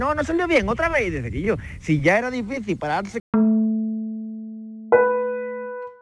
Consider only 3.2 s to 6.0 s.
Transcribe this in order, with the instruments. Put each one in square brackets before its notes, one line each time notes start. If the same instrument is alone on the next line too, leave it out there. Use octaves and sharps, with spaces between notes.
[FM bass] A3
[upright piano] B4